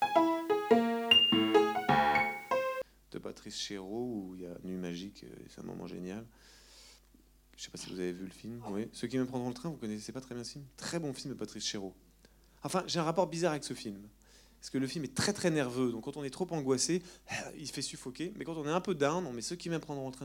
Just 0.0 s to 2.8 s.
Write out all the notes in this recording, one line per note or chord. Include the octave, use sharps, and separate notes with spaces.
G#5
E4
G#4
A#3
F7
A2
G#4
F#5
D2
C#7
C5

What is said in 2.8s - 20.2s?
de Patrice Chéreau où il y a Nuit magique, euh, c'est un moment génial. Je sais pas si vous avez vu le film. Oui. Ceux qui même prendront le train, vous connaissez pas très bien ce film. Très bon film de Patrice Chéreau. Enfin, j'ai un rapport bizarre avec ce film parce que le film est très très nerveux. Donc quand on est trop angoissé, il fait suffoquer. Mais quand on est un peu down, on met ceux qui même prendront le train